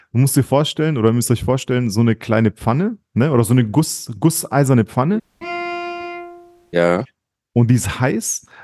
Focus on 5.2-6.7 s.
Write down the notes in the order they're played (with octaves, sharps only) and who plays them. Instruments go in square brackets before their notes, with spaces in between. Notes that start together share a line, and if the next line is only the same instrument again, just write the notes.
[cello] F4